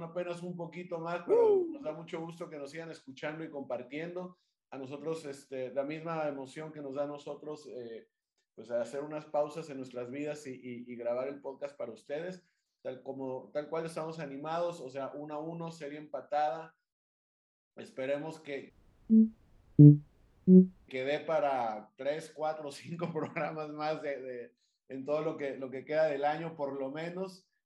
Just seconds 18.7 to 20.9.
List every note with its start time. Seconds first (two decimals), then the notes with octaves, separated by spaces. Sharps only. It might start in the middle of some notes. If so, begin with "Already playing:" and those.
19.11 A3
19.78 D3
20.47 F#3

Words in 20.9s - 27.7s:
que dé para tres, cuatro, cinco programas más de, de, en todo lo que, lo que queda del año, por lo menos.